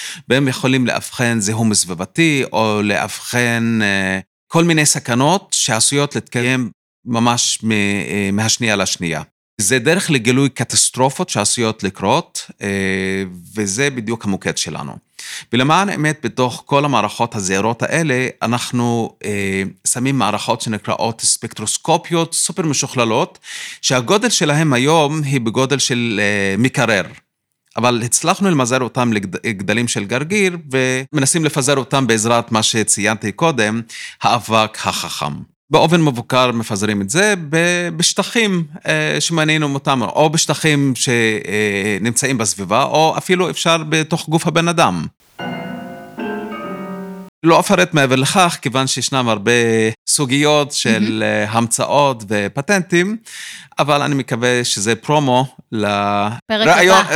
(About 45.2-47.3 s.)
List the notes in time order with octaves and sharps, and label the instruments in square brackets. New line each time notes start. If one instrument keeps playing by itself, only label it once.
[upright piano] A1 B2 F#3 F#6 C7 F7
G#1
C#2 G#3 A3 E4 G6 E7
D5 D#6 C#7 F7
F#3 G3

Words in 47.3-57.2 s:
לא אפרט מעבר לכך, כיוון שישנם הרבה סוגיות של אה, המצאות ופטנטים, אבל אני מקווה שזה פרומו פרק לרעיון, הבא.